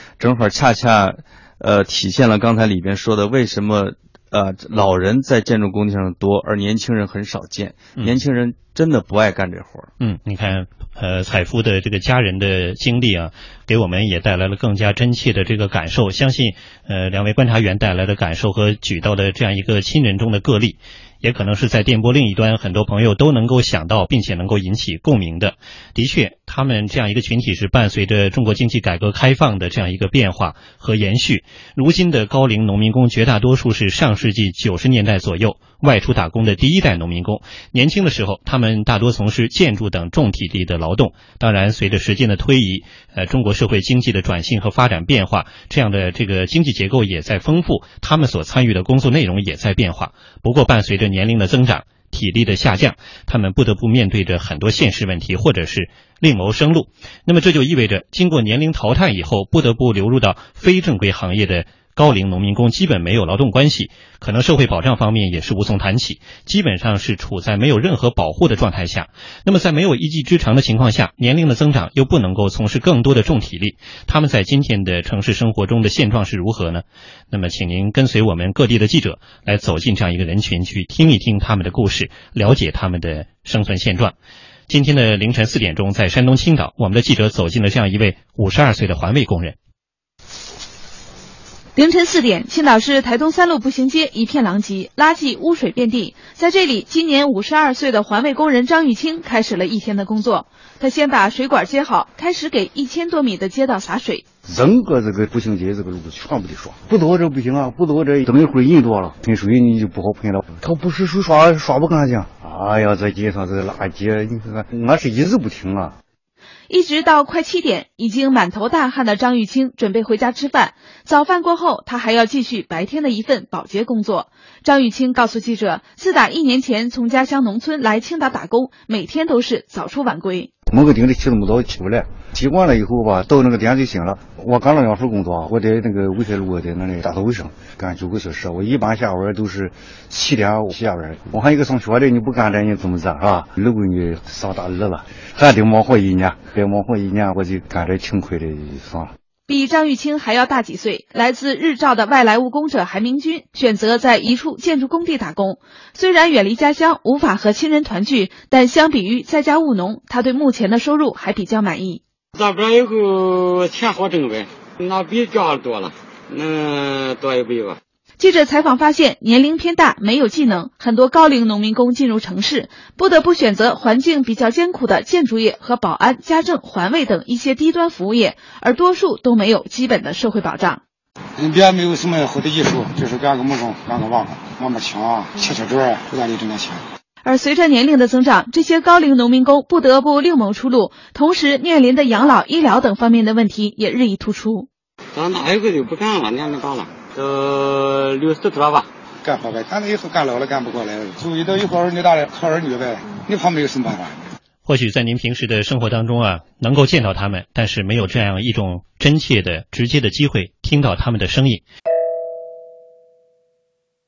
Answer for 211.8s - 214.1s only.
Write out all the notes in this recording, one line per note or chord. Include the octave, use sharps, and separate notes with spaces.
B4 D#5 E5